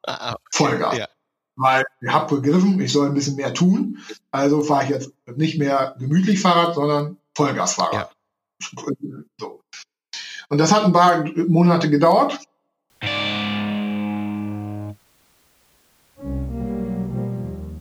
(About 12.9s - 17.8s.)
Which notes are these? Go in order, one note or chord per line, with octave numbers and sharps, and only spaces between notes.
G#2 D5
C2 C#4
B1 F#3 G3 A#3
B2 F3 G3 A#3
D#2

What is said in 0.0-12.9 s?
Ah, ah, Vollgas. Ja. Weil ich habe begriffen, ich soll ein bisschen mehr tun. Also fahre ich jetzt nicht mehr gemütlich Fahrrad, sondern Vollgasfahrrad. Ja. So. Und das hat ein paar Monate gedauert.